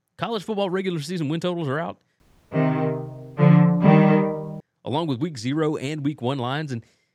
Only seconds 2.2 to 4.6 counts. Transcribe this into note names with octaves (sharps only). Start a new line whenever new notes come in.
C3 D#3
D3 F3
D#3 G3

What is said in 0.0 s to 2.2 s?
college football regular season win totals are out,